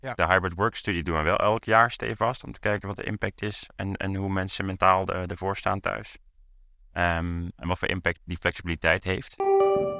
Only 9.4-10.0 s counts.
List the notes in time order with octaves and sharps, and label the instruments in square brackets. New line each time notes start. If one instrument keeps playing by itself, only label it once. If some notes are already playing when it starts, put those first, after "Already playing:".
Already playing: [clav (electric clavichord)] G4
D5